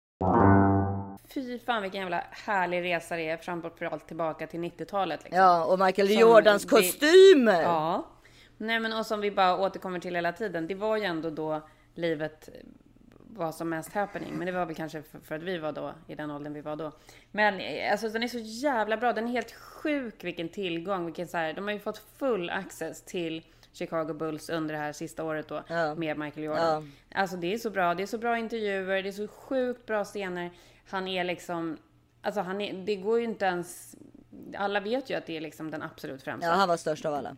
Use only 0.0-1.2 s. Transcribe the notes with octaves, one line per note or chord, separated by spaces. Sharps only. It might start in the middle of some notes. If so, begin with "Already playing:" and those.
F#2
F2
A#2
G2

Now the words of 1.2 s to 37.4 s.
fy fan vilken jävla härlig resa det är framförallt tillbaka till 90-talet. Liksom. Ja, och Michael som Jordans kostymer. ja. Nej, men och som vi bara återkommer till hela tiden. Det var ju ändå då livet var som mest happening. Men det var väl kanske för, för, att vi var då i den åldern vi var då. Men alltså den är så jävla bra. Den är helt sjuk vilken tillgång. Vilken så här, de har ju fått full access till Chicago Bulls under det här sista året då ja. med Michael Jordan. Ja. Alltså det är så bra. Det är så bra intervjuer. Det är så sjukt bra scener. Han är liksom, alltså han är, det går ju inte ens alla vet ju att det är liksom den absolut främsta. Ja, han var störst av alla.